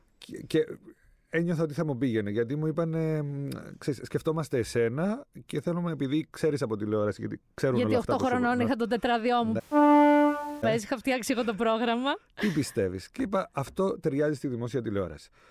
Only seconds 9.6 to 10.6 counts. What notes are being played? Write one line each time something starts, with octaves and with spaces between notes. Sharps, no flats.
D4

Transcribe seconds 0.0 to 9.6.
και, και ένιωθα ότι θα μου πήγαινε, γιατί μου είπαν, ξέρεις, σκεφτόμαστε εσένα και θέλουμε, επειδή ξέρεις από τηλεόραση, γιατί ξέρουν γιατί όλα 8 αυτά που σου- χρονών ναι. είχα το τετράδιό μου Ναι.